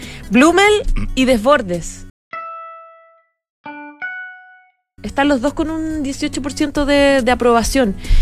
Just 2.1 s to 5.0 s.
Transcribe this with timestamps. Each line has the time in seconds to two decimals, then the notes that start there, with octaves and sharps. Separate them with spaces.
2.33 E5
3.66 D4
4.02 F#5